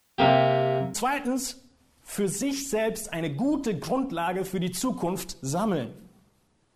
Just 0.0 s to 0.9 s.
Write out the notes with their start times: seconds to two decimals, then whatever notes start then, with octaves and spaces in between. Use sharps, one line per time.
0.18 C3 A#3 G4